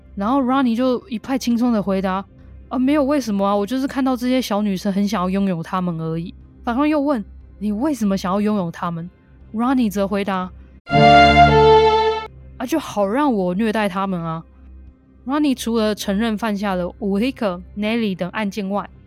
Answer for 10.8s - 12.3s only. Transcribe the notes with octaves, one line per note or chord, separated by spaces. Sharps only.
D2 D3 F5
A4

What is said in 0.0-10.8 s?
然后 Ronnie 就一派轻松的回答：“啊，没有为什么啊，我就是看到这些小女生很想要拥有她们而已。”法官又问：“你为什么想要拥有她们？”Ronnie 则回答